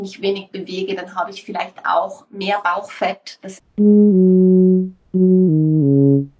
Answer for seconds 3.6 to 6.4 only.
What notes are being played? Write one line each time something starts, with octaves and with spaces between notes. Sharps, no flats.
G#3
F#3
F#3
D#3
C#3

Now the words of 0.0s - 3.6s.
mich wenig bewege, dann habe ich vielleicht auch mehr Bauchfett. Das